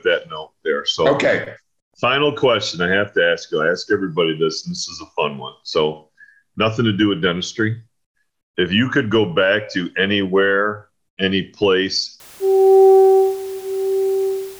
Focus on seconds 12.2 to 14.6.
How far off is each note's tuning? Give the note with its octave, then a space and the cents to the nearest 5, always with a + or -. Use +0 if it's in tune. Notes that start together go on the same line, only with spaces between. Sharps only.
G4 -35
G4 -30